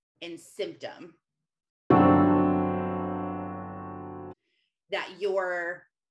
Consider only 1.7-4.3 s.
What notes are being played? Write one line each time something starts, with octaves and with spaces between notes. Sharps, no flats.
G1 F#3 C4 D4 F#4 E6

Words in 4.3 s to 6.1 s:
that you're,